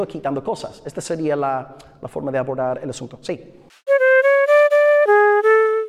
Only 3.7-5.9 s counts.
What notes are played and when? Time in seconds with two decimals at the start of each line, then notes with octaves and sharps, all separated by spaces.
3.88 C#5
3.99 C5
4.23 C#5
4.47 D5
4.71 D5
5.07 G#4
5.43 A4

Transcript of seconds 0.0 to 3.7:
y quitando cosas. Esta sería la, la forma de abordar el asunto. Sí.